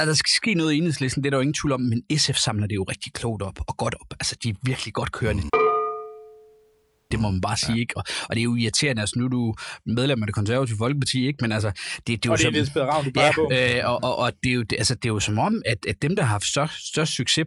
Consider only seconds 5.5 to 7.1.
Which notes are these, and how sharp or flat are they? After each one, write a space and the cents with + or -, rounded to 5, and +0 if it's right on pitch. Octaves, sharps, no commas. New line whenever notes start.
A4 -30 F5 +15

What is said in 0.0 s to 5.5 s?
der skal ske noget i enhedslisten, det er der jo ingen tvivl om, men SF samler det jo rigtig klogt op og godt op. Altså, de er virkelig godt kørende,